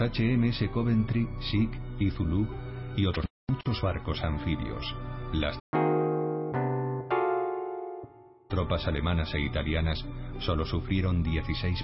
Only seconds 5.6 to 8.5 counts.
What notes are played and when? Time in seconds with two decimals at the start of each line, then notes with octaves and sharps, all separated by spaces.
5.73 D#3 A#3 C4 F#4 G#4
6.54 C3 B3 D4
7.11 F4 F#4 G#4 A4 D5 F5